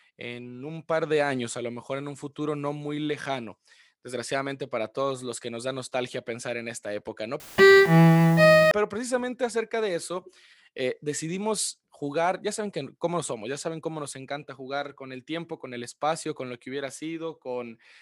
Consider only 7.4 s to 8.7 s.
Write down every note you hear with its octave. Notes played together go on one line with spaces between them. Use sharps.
G4
E3
D#5